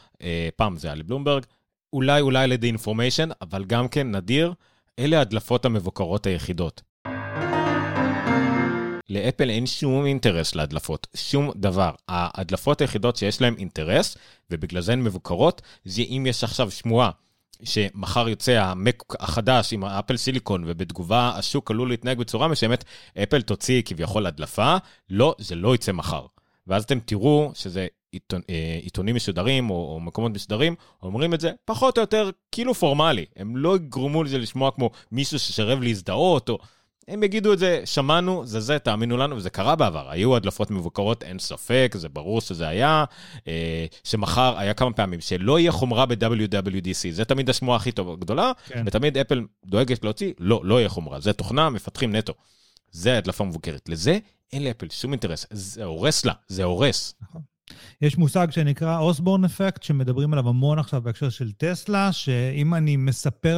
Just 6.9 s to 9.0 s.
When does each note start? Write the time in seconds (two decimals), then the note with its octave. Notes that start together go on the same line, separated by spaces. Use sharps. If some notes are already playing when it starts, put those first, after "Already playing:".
7.05 G#1
7.35 D#3
7.41 F4
7.53 D#4
7.66 G#1 D4
7.96 G2 C4
8.26 C3 A#3
8.56 F3